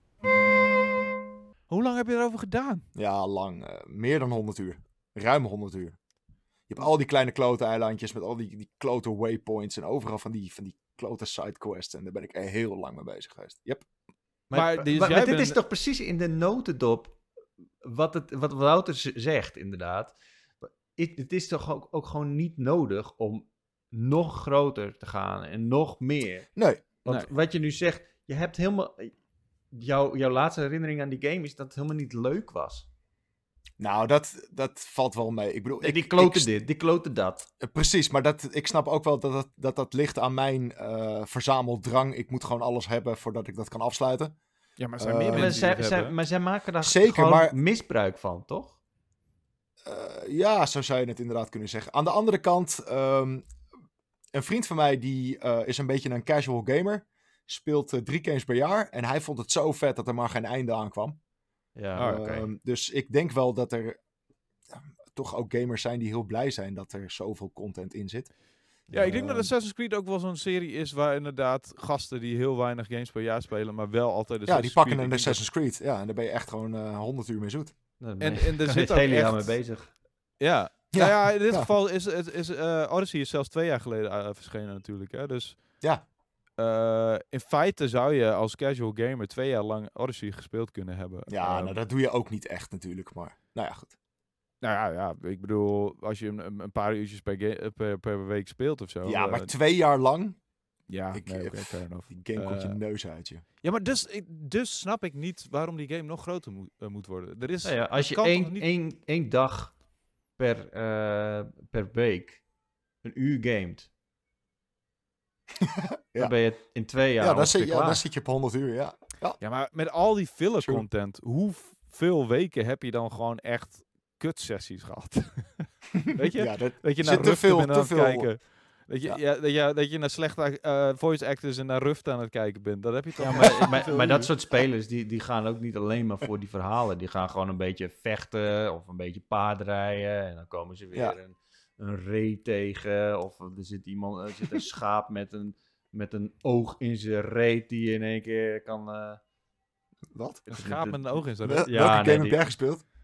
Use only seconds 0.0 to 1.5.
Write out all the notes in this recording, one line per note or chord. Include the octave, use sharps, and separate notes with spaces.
G#3 C5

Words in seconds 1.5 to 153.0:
Hoe lang heb je erover gedaan? Ja, lang. eh, meer dan 100 uur. Ruim 100 uur. Je hebt al die kleine klote eilandjes met al die, die klote waypoints en overal van die, van die klote sidequests. En daar ben ik er heel lang mee bezig geweest. Yep. Maar, dus maar jij dit bent- is toch precies in de notendop wat, het, wat Wouter zegt, inderdaad. Het, het is toch ook, ook gewoon niet nodig om nog groter te gaan en nog meer. Nee, Want Nee. wat je nu zegt, je hebt helemaal... Jouw, jouw laatste herinnering aan die game is dat het helemaal niet leuk was. Nou, dat, dat valt wel mee. Ik bedoel, Nee, ik, die kloten ik- dit, die kloten dat. eh, Precies, maar dat, ik snap ook wel dat dat, dat, dat ligt aan mijn eh verzameldrang. Ik moet gewoon alles hebben voordat ik dat kan afsluiten. Ja, maar zijn zijn meer mensen zij, zij- maar zij maken daar Zeker, gewoon maar- misbruik van, toch? Eh, ja, zo zou je het inderdaad kunnen zeggen. Aan de andere kant, ehm, een vriend van mij die eh, is een beetje een casual gamer. Speelt eh, drie games per jaar. En hij vond het zo vet dat er maar geen einde aan kwam. Ja, Ah, oké. Ehm, dus ik denk wel dat er ja, toch ook gamers zijn die heel blij zijn dat er zoveel content in zit. Ja, ik denk dat Ehm, Assassin's Creed ook wel zo'n serie is waar inderdaad gasten die heel weinig games per jaar spelen, maar wel altijd Ja, Assassin's die pakken Creed. een Assassin's Creed. Ja, en daar ben je echt gewoon eh 100 uur mee zoet. Nou, En- en er het zit ook hele jaar echt- mee bezig. Ja, Ja, ja in dit ja. geval is, is, is eh, Odyssey is zelfs twee jaar geleden eh, verschenen natuurlijk. Hè? Dus Ja. Eh, in feite zou je als casual gamer twee jaar lang Odyssey gespeeld kunnen hebben. Ja, Ehm, nou, dat doe je ook niet echt natuurlijk, maar nou ja, goed. Nou ja, ja, ik bedoel, als je een, een paar uurtjes per, eh, per, per week speelt of zo. ja, eh, maar twee jaar lang, ja, ik- nee, eh, fair enough. die game komt je Eh, neus uit je. Ja, maar dus, ik, dus snap ik niet waarom die game nog groter moet, eh, moet worden. Er is, Nou ja, als je één, niet- één, één dag per, eh, per week een uur gamet, Ja. dan ben je in twee jaar Ja, dan zit, je, klaar. dan zit je op 100 uur, ja. ja. Ja, maar met al die filler content, hoeveel weken heb je dan gewoon echt kutsessies gehad? Weet je? ja dat, dat je zit naar te veel- te aan het veel- kijken. Dat je, Ja. ja. dat, je, dat je naar slechte eh, voice actors en naar Ruft aan het kijken bent. Dat heb je toch Ja, maar, maar, maar dat soort spelers, die, die gaan ook niet alleen maar voor die verhalen. Die gaan gewoon een beetje vechten of een beetje paardrijden. En dan komen ze weer Ja. Een ree tegen. Of er zit, iemand, er zit een schaap met een, met een oog in zijn reet die je in één keer kan... eh, wat? Een schaap met een oog in zijn rug. Ja, Welke nee, game heb die- jij gespeeld?